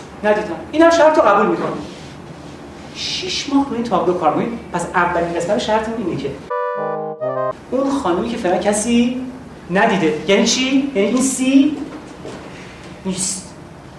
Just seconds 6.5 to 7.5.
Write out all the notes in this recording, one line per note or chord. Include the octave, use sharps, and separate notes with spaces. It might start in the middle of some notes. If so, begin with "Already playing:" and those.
Already playing: B4 D5
D#3 G#3
C3 D#5
D5
C5 D#5